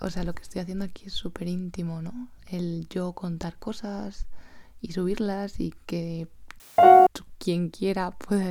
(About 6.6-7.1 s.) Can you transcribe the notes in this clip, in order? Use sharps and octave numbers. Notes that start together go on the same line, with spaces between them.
F5
F#4 F#5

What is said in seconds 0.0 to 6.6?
o sea, lo que estoy haciendo aquí es súper íntimo, ¿no? El yo contar cosas y subirlas y que